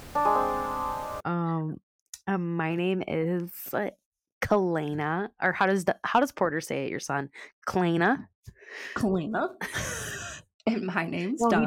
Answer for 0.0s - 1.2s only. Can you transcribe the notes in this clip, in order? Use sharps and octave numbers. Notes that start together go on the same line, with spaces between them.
D4
G#3
C4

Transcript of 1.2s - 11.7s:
Um, um my name is uh, Kalena, or how does the, how does Porter say it? Your son, Kalena. Kalena. and my name's Well, Dom.